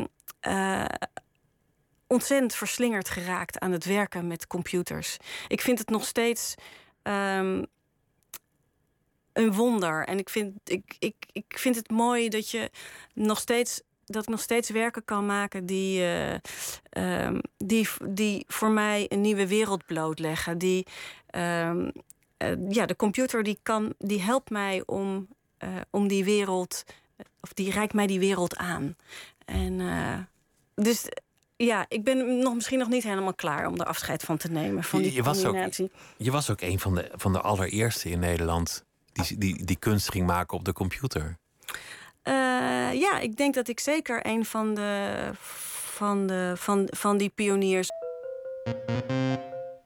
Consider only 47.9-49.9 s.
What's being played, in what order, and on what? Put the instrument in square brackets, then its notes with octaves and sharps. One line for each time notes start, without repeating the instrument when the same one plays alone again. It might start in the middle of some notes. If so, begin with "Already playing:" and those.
Already playing: [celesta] E5
B4
C5
C5
[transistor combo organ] A#2 [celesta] C5
[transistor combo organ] A#2 [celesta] C5
[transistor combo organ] B2
[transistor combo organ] C3 [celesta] C5
[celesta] F5
C5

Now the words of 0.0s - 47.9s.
uh, ontzettend verslingerd geraakt aan het werken met computers. Ik vind het nog steeds. Um, een wonder. En ik vind, ik, ik, ik vind het mooi dat je nog steeds dat ik nog steeds werken kan maken die, uh, die, die voor mij een nieuwe wereld blootleggen. Die, uh, ja, de computer die, kan, die helpt mij om, om die wereld, of die reikt mij die wereld aan. En dus ja, ik ben nog, misschien nog niet helemaal klaar om er afscheid van te nemen. Van die je, was ook, je was ook een van de, van de allereerste in Nederland die, die, die kunst ging maken op de computer. Uh, ja, ik denk dat ik zeker een van de, van de, van, van die pioniers